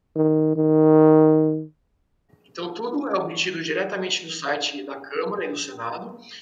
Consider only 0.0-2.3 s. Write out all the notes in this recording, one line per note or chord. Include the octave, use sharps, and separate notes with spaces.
D#3
D#3